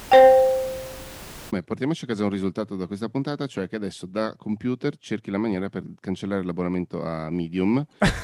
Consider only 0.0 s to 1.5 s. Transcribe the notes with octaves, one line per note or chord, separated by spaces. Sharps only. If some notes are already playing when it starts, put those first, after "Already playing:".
C5 G5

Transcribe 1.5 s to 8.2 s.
me portiamoci a casa un risultato da questa puntata, cioè che adesso da computer cerchi la maniera per cancellare l'abbonamento a Medium.